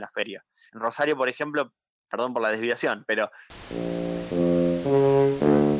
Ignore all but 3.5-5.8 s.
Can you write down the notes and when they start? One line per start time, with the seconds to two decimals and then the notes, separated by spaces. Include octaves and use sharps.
3.70 A#1
4.31 F2
4.85 C#3
5.40 D2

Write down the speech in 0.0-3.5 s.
la feria. En Rosario, por ejemplo, perdón por la desviación, pero